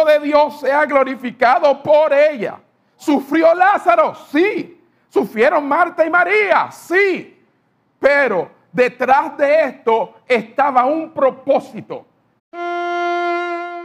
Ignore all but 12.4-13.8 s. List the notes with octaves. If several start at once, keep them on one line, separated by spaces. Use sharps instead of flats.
F4